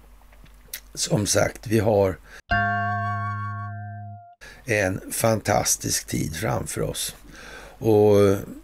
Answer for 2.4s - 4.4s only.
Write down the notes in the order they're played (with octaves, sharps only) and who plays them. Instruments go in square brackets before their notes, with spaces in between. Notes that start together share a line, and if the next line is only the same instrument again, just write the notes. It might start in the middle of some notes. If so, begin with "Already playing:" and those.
[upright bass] G#2 [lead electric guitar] F5 [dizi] C#6 [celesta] G6 A6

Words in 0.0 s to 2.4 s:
som sagt, vi har